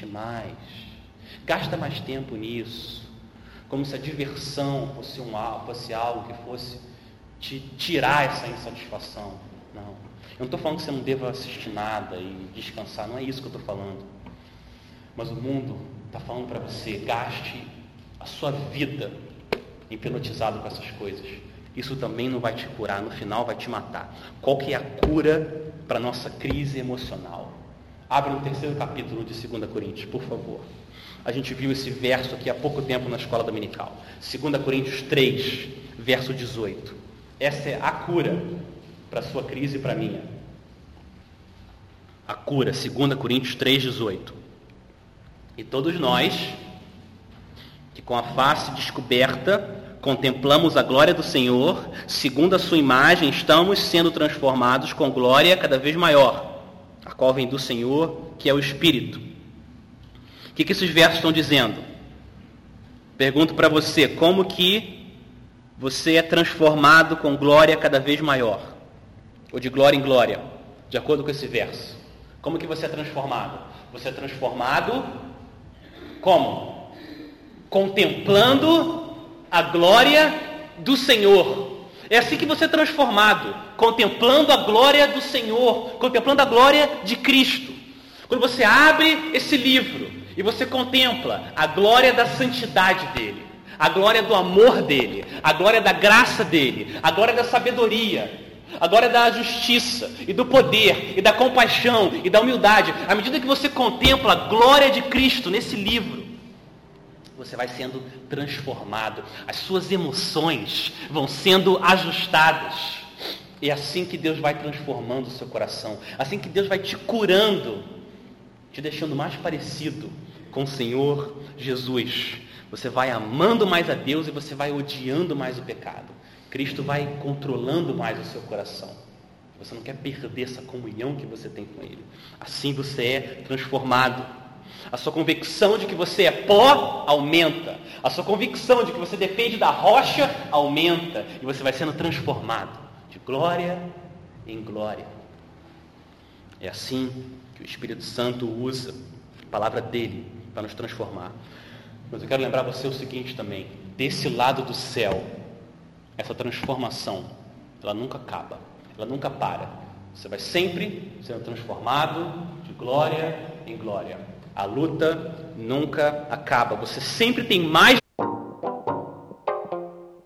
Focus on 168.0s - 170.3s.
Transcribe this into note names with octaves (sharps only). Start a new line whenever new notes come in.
A1 G2 A#2 A#5
E3 G3 B3
G#1 C#2 F#2 D4 A#5
F#4 G#4 C5 D5 D#5 G5
F3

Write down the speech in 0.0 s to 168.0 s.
mais. Gasta mais tempo nisso. Como se a diversão fosse, um, fosse algo que fosse te tirar essa insatisfação. Não. Eu não estou falando que você não deva assistir nada e descansar. Não é isso que eu estou falando. Mas o mundo está falando para você, gaste a sua vida hipnotizado com essas coisas. Isso também não vai te curar, no final vai te matar. Qual que é a cura para a nossa crise emocional? Abre o terceiro capítulo de 2 Coríntios, por favor. A gente viu esse verso aqui há pouco tempo na escola dominical. 2 Coríntios 3, verso 18. Essa é a cura para a sua crise e para a minha. A cura, 2 Coríntios 3, 18. E todos nós, que com a face descoberta contemplamos a glória do Senhor, segundo a sua imagem, estamos sendo transformados com glória cada vez maior, a qual vem do Senhor, que é o Espírito. O que, que esses versos estão dizendo? Pergunto para você, como que você é transformado com glória cada vez maior? Ou de glória em glória, de acordo com esse verso. Como que você é transformado? Você é transformado como? Contemplando a glória do Senhor. É assim que você é transformado, contemplando a glória do Senhor, contemplando a glória de Cristo. Quando você abre esse livro e você contempla a glória da santidade dele, a glória do amor dele, a glória da graça dele, a glória da sabedoria, a glória da justiça e do poder e da compaixão e da humildade, à medida que você contempla a glória de Cristo nesse livro, você vai sendo transformado, as suas emoções vão sendo ajustadas. É assim que Deus vai transformando o seu coração, assim que Deus vai te curando, te deixando mais parecido com o Senhor Jesus. Você vai amando mais a Deus e você vai odiando mais o pecado. Cristo vai controlando mais o seu coração. Você não quer perder essa comunhão que você tem com Ele. Assim você é transformado. A sua convicção de que você é pó aumenta. A sua convicção de que você depende da rocha aumenta. E você vai sendo transformado de glória em glória. É assim que o Espírito Santo usa a palavra dele para nos transformar. Mas eu quero lembrar você o seguinte também: desse lado do céu, essa transformação, ela nunca acaba, ela nunca para. Você vai sempre sendo transformado de glória em glória. A luta nunca acaba. Você sempre tem mais